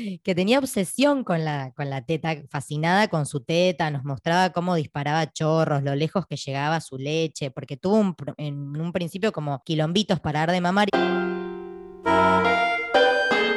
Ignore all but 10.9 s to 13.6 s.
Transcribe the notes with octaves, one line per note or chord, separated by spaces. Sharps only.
F#3 F4 G4
F#2 E4 A#4
A#4 F5
B4 D5 G5 G6
A#3 G#4 A4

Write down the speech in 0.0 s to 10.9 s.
que tenía obsesión con la, con la teta, fascinada con su teta, nos mostraba cómo disparaba chorros, lo lejos que llegaba su leche, porque tuvo un en un principio como quilombitos para dar de mamar